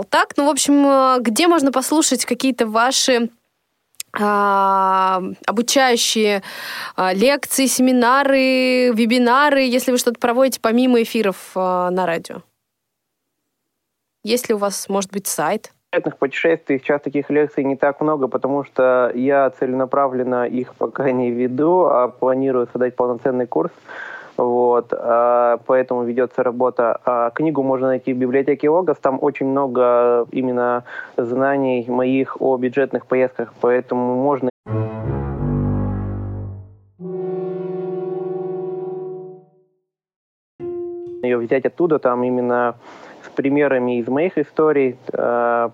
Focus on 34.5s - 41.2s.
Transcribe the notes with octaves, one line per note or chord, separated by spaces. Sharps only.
A2
C#2
G1
D#3 F3 G3 F#4
F4